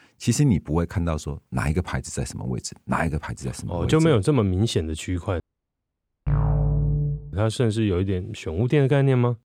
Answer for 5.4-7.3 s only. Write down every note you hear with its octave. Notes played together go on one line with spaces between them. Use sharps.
A1 D3